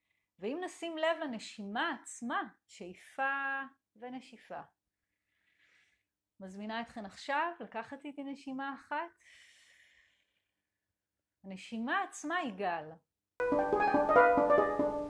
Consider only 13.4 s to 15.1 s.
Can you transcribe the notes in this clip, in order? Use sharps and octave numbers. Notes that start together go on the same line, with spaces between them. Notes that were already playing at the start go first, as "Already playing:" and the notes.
Already playing: B4
D4
G5
G#4
G#5
G5
D4
D#5
B4 F5
D4
D5
G#4 D#5
D4